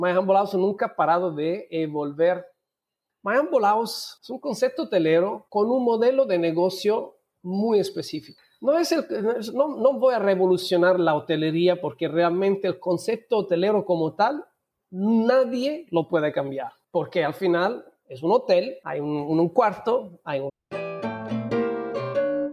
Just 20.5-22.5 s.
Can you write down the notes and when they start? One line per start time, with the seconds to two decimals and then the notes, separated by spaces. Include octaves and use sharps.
20.71 E3 G4 D5 G#5
21.02 F2 A2 A3 A4 G5
21.28 A#2 A3 C4
21.51 D2 A#3 E4 G4 A#4 C5
21.94 B2 G4 C5 C#5
22.15 D#2 D4 C#5